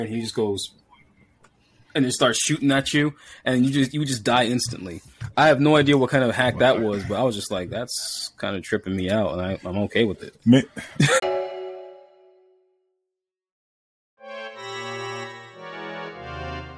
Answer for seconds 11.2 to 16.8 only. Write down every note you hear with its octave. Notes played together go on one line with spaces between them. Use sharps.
F#4 C#5 D5 E5 F#5 G#5
A3 C5 C#5 G5
A#2 G4 C#5 B5 E6 A#6
E3 G#3 F#4 A#4 C#5 D5
D#2 C3 F#4 C5 D5 F5